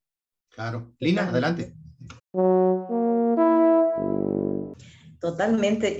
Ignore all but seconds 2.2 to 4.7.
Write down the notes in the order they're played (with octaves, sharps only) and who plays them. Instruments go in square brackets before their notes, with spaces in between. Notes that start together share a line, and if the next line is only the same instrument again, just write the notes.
[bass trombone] F#3
A#3
E4
G1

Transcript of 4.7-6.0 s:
Totalmente.